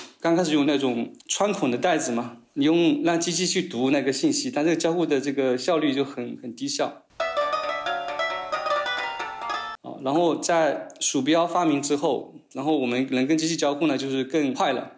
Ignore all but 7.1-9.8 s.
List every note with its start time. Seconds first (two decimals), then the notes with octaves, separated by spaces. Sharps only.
7.20 B3 E5
7.37 D3 D5
7.53 D#5
7.63 D3
7.69 E5
7.86 F#3 F5
8.08 D3
8.19 E5
8.30 F#3
8.52 C3 D#5
8.66 D#5
8.70 D5
8.76 C3
8.86 B4
8.97 C3 B4
9.03 A#4
9.19 C3 A4
9.41 A#3
9.49 G#4
9.54 A4